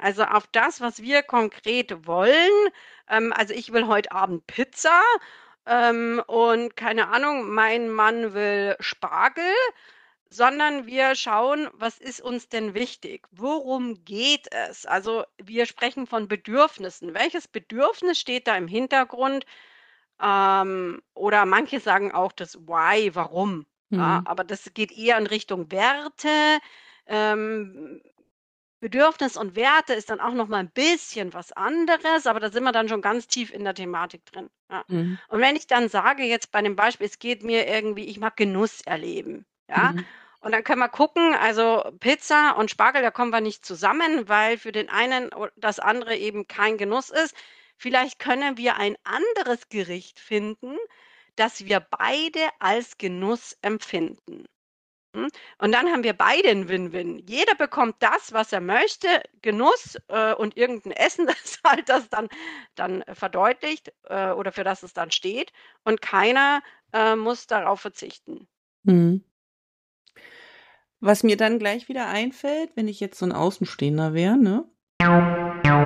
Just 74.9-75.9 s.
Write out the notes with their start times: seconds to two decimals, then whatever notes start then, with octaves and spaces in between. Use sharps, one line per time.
75.00 F3
75.64 D3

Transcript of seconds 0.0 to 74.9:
also auf das, was wir konkret wollen. Ähm, also ich will heute Abend Pizza ähm, und keine Ahnung, mein Mann will Spargel, sondern wir schauen, was ist uns denn wichtig? Worum geht es? Also wir sprechen von Bedürfnissen. Welches Bedürfnis steht da im Hintergrund? Ähm, oder manche sagen auch das Why, warum. Ja, Mhm. aber das geht eher in Richtung Werte. Ähm, Bedürfnis und Werte ist dann auch noch mal ein bisschen was anderes, aber da sind wir dann schon ganz tief in der Thematik drin. Ja. Mhm. Und wenn ich dann sage, jetzt bei dem Beispiel, es geht mir irgendwie, ich mag Genuss erleben, ja, Mhm. und dann können wir gucken, also Pizza und Spargel, da kommen wir nicht zusammen, weil für den einen das andere eben kein Genuss ist. Vielleicht können wir ein anderes Gericht finden, das wir beide als Genuss empfinden. Hm? Und dann haben wir beide einen Win-Win. Jeder bekommt das, was er möchte, Genuss äh, und irgendein Essen, das halt das dann, dann verdeutlicht äh, oder für das es dann steht. Und keiner äh, muss darauf verzichten. Mhm. Was mir dann gleich wieder einfällt, wenn ich jetzt so ein Außenstehender wäre, ne?